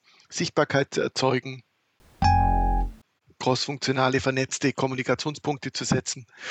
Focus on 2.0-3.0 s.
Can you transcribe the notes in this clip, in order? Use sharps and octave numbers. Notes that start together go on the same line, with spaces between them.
F1 G5 G#5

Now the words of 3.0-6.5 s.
crossfunktionale, vernetzte Kommunikationspunkte zu setzen